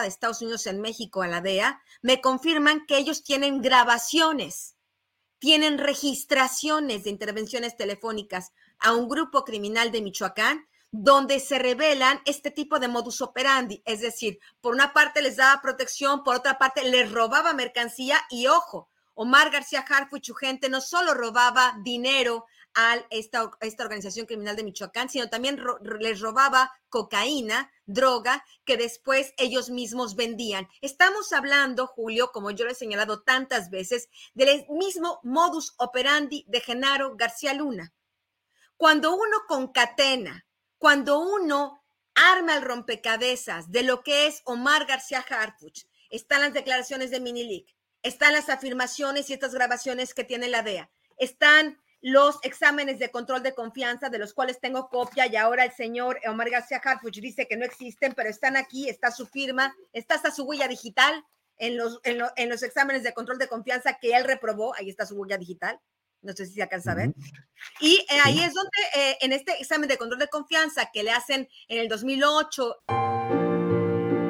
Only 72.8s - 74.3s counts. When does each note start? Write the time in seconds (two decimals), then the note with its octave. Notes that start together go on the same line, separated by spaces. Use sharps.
72.89 A#2 G5 C6
73.29 F3 A#3 D4
73.70 A#2
74.10 F3 A#3 D4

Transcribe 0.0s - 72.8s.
de Estados Unidos en México, a la DEA, me confirman que ellos tienen grabaciones, tienen registraciones de intervenciones telefónicas a un grupo criminal de Michoacán donde se revelan este tipo de modus operandi, es decir, por una parte les daba protección, por otra parte les robaba mercancía y ojo, Omar García Harfuch y su gente no solo robaba dinero a esta, esta organización criminal de Michoacán, sino también les robaba cocaína, droga, que después ellos mismos vendían. Estamos hablando, Julio, como yo lo he señalado tantas veces, del mismo modus operandi de Genaro García Luna. Cuando uno concatena, cuando uno arma el rompecabezas de lo que es Omar García Harfuch, están las declaraciones de Minilic, están las afirmaciones y estas grabaciones que tiene la DEA, están los exámenes de control de confianza de los cuales tengo copia y ahora el señor Omar García Harfuch dice que no existen, pero están aquí, está su firma, está hasta su huella digital en los, en, los exámenes de control de confianza que él reprobó, ahí está su huella digital. No sé si se alcanza a ver. Y eh, ahí es donde, eh, en este examen de control de confianza que le hacen en el 2008